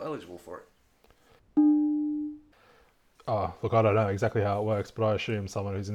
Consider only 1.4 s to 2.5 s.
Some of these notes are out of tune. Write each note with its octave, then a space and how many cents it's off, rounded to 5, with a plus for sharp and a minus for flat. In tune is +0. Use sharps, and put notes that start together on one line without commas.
D4 +30